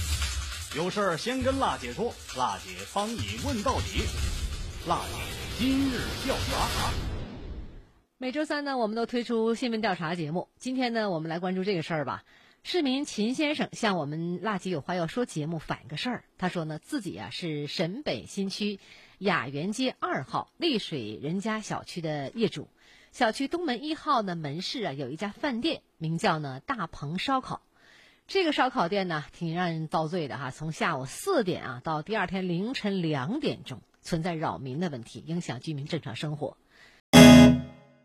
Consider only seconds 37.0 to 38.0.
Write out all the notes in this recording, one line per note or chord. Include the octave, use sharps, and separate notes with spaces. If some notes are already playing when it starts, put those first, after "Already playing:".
E2 C#3 E3 G#3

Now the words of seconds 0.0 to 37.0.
有事儿先跟辣姐说，辣姐帮你问到底。辣姐今日调查。每周三呢，我们都推出新闻调查节目。今天呢，我们来关注这个事儿吧。市民秦先生向我们“辣姐有话要说”节目反映个事儿，他说呢，自己啊是沈北新区雅园街二号丽水人家小区的业主，小区东门一号呢门市啊有一家饭店，名叫呢大鹏烧烤。这个烧烤店呢挺让人遭罪的哈，从下午四点啊到第二天凌晨两点钟，存在扰民的问题，影响居民正常生活。